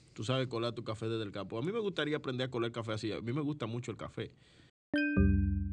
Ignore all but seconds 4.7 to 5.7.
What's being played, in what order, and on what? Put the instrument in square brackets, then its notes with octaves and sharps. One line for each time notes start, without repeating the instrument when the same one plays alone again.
[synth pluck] D4 G6 D#7
C2 F2 G3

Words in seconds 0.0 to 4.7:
Tú sabes colar tu café desde el campo. A mí me gustaría aprender a colar café así. A mí me gusta mucho el café.